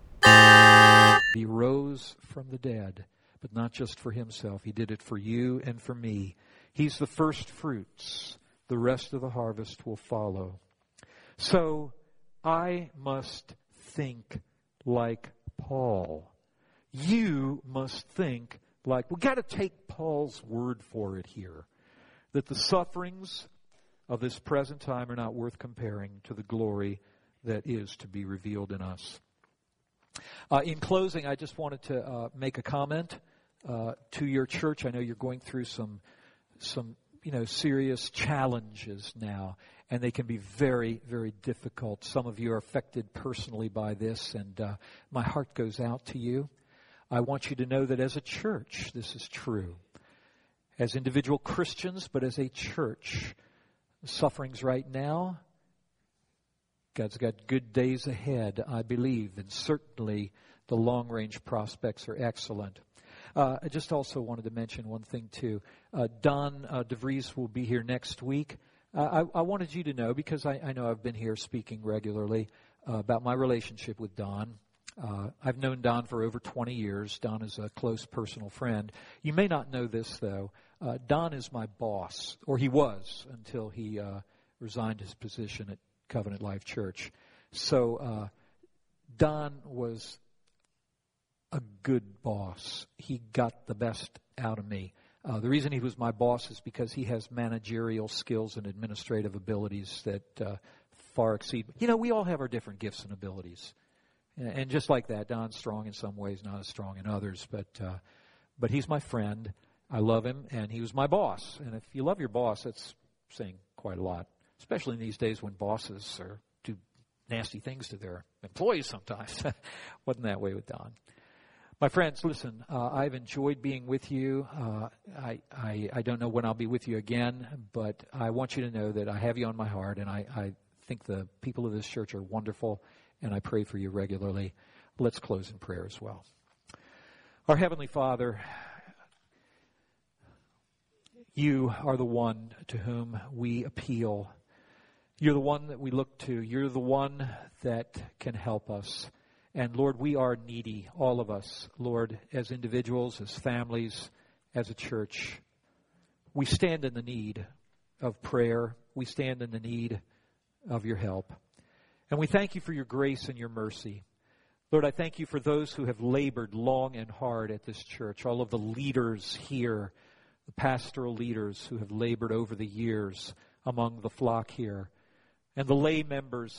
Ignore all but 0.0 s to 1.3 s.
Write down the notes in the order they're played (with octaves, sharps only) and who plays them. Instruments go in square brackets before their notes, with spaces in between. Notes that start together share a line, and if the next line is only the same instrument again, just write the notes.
[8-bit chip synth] A2 C5 G6 [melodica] G4 G#4 [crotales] A6 A#6 F7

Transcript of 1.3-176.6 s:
he rose from the dead, but not just for himself. He did it for you and for me. He's the first fruits. The rest of the harvest will follow. So I must think like Paul. You must think like, we gotta take Paul's word for it here. That the sufferings of this present time are not worth comparing to the glory that is to be revealed in us. Uh, in closing, I just wanted to uh, make a comment uh, to your church. I know you're going through some some you know serious challenges now, and they can be very very difficult. Some of you are affected personally by this, and uh, my heart goes out to you. I want you to know that as a church, this is true. As individual Christians, but as a church, sufferings right now. God's got good days ahead, I believe, and certainly the long range prospects are excellent. Uh, I just also wanted to mention one thing too. Uh, Don uh, DeVries will be here next week. Uh, I, I, wanted you to know because I, I, know I've been here speaking regularly uh, about my relationship with Don. Uh, I've known Don for over 20 years. Don is a close personal friend. You may not know this though. Don is my boss, or he was until he resigned his position at Covenant Life Church. So Don was a good boss. He got the best out of me. Uh, the reason he was my boss is because he has managerial skills and administrative abilities that uh, far exceed. You know, we all have our different gifts and abilities. And just like that, Don's strong in some ways, not as strong in others, but, uh, but he's my friend. I love him, and he was my boss. And if you love your boss, that's saying quite a lot, especially in these days when bosses are, do nasty things to their employees sometimes. Wasn't that way with Don. My friends, listen, uh, I've enjoyed being with you. Uh, I, I, I don't know when I'll be with you again, but I want you to know that I have you on my heart, and I, I think the people of this church are wonderful and I pray for you regularly. Let's close in prayer as well. Our Heavenly Father, you are the one to whom we appeal. You're the one that we look to. You're the one that can help us. And Lord, we are needy, all of us, Lord, as individuals, as families, as a church. We stand in the need of prayer. We stand in the need of your help. And we thank you for your grace and your mercy. Lord, I thank you for those who have labored long and hard at this church, all of the leaders here, the pastoral leaders who have labored over the years among the flock here, and the lay members